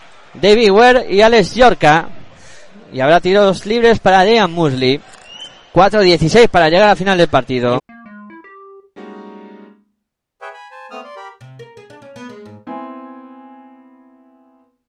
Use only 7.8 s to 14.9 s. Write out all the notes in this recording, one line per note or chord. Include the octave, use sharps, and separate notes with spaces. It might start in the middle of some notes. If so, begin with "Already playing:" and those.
A#3
G#3
E4
G4
G3 G#3 A#3 C#4 D#4 F#4
G#4 B4 C#5 E5 G5
G#5 B5
C5 G#5 A5
A3 B3 C4 D#6 F6
D5 C6
G4 A#4 B5
C3
A#4
G#4
D4
C#4
B3
G#3
G#2
B3 C4 E4 G#5